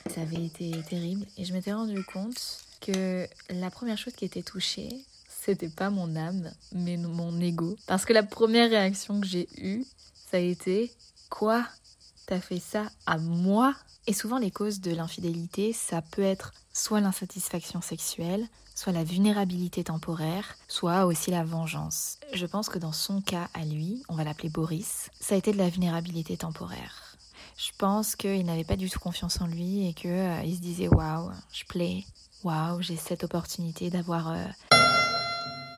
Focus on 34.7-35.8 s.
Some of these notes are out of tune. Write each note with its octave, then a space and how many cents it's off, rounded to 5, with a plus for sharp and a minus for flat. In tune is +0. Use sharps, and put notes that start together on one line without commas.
F5 -30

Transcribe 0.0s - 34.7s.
Ça avait été terrible et je m'étais rendu compte que la première chose qui était touchée, c'était pas mon âme, mais mon ego. Parce que la première réaction que j'ai eue, ça a été Quoi? T'as fait ça à moi? Et souvent, les causes de l'infidélité, ça peut être soit l'insatisfaction sexuelle, soit la vulnérabilité temporaire, soit aussi la vengeance. Je pense que dans son cas à lui, on va l'appeler Boris, ça a été de la vulnérabilité temporaire. Je pense qu'il n'avait pas du tout confiance en lui et qu'il euh, se disait waouh, je plais, waouh, j'ai cette opportunité d'avoir euh,